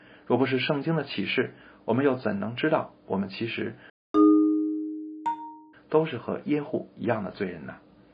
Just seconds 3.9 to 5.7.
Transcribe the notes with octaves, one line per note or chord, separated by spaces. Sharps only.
D#4 G#4
A#5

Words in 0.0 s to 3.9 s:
若不是圣经的启示，我们又怎能知道我们其实